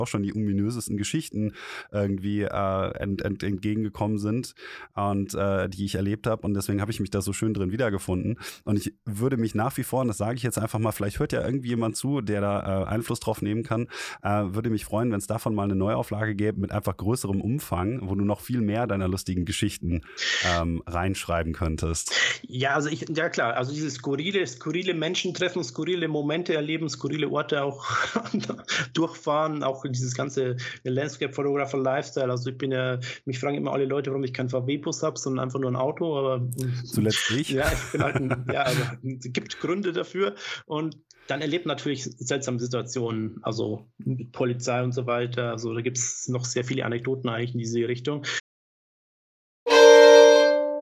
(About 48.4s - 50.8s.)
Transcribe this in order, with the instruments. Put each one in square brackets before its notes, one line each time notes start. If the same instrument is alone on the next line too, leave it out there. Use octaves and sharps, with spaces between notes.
[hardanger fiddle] D4 C5 [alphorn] A#4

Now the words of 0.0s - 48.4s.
auch schon die ominösesten Geschichten irgendwie äh, ent, ent, entgegengekommen sind und äh, die ich erlebt habe. Und deswegen habe ich mich da so schön drin wiedergefunden. Und ich würde mich nach wie vor, und das sage ich jetzt einfach mal, vielleicht hört ja irgendwie jemand zu, der da äh, Einfluss drauf nehmen kann, äh, würde mich freuen, wenn es davon mal eine Neuauflage gäbe mit einfach größerem Umfang, wo du noch viel mehr deiner lustigen Geschichten ähm, reinschreiben könntest. Ja, also ich, ja klar, also diese skurrile, skurrile Menschen treffen, skurrile Momente erleben, skurrile Orte auch durchfahren, auch dieses ganze Landscape Photographer Lifestyle. Also ich bin ja, mich fragen immer alle Leute, warum ich keinen VW-Bus habe, sondern einfach nur ein Auto. Aber zuletzt ich. Ja, ich bin halt ja, also, es gibt Gründe dafür und dann erlebt natürlich seltsame Situationen, also mit Polizei und so weiter. Also da gibt es noch sehr viele Anekdoten eigentlich in diese Richtung.